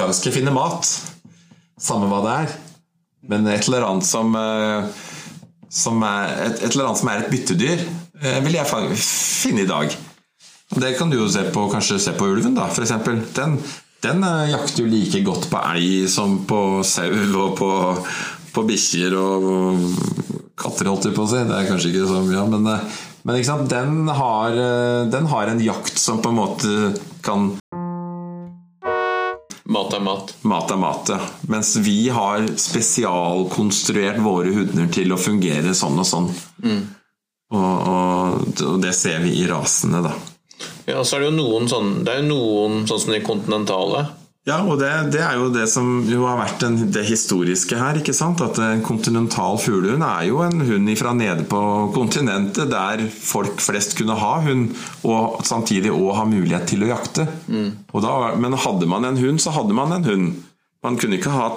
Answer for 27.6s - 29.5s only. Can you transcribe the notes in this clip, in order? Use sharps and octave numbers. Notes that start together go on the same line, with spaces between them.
F3
F#4 A#4 D#5 B5